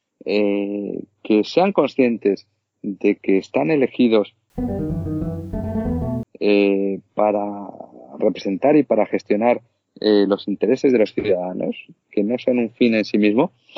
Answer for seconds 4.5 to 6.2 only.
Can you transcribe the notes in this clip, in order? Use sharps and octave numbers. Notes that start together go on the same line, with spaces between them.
F#2 B3
G3
D#3
F#2 E3
D#3
F#2 E3
F#2 A3
A3
A3
E2 B3
B2 A3